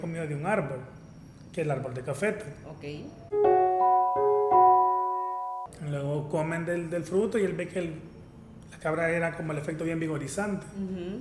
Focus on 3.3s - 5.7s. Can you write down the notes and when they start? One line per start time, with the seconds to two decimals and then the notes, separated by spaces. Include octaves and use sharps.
3.31 G#4
3.44 F#4 C#5
3.80 F#5 B5
4.16 G#4 C#5
4.51 F#4 F#5 B5